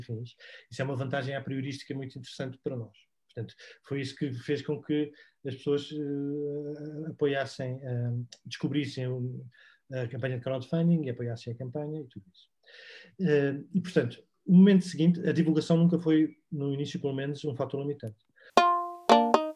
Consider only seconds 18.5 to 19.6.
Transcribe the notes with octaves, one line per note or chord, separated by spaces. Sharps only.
F4
A#3 D4
D#4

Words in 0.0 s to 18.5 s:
afins. Isso é uma vantagem a priorística muito interessante para nós. Portanto, foi isso que fez com que as pessoas uh, apoiassem, uh, descobrissem a campanha de crowdfunding e apoiassem a campanha e tudo isso. Uh, e, portanto, o momento seguinte, a divulgação nunca foi, no início pelo menos, um fator limitante.